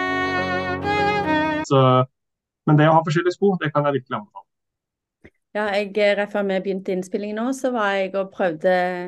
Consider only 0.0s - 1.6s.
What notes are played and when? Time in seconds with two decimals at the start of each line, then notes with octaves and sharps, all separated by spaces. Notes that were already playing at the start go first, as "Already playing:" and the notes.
Already playing: F#2 F#4
0.08 F#1
0.23 F#1
0.37 F#3
0.53 C#4
0.68 F#1
0.83 D#2 G#4
0.97 F#3
1.12 D#2
1.27 F#2 D#4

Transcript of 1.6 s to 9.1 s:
Så, men det å ha forskjellige sko, det kan jeg virkelig anbefale. Ja, jeg, eh, Rett før vi begynte innspillingen nå, så var jeg og prøvde